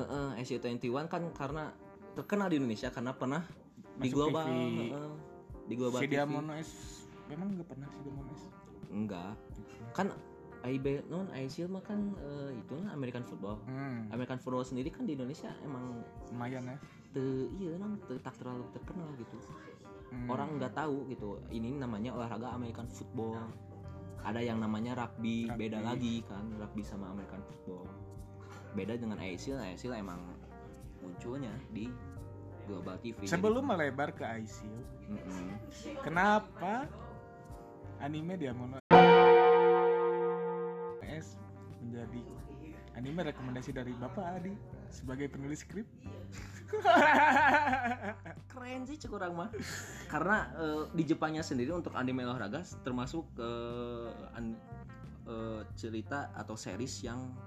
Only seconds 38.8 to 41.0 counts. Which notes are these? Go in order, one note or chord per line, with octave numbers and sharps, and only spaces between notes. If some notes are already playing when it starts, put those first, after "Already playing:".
F3 A#4 F#5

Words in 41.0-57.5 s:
S menjadi anime rekomendasi dari Bapak Adi sebagai penulis skrip. Keren sih cek orang mah karena eh, di Jepangnya sendiri untuk anime olahraga termasuk eh, an- eh, cerita atau series yang